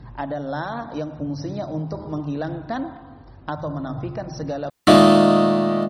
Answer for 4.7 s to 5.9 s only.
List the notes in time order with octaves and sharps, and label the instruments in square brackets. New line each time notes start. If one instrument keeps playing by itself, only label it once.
[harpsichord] A#2 D#3 G#3 A3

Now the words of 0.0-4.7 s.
Ada la yang fungsinya untuk menghilangkan atau menafikan segala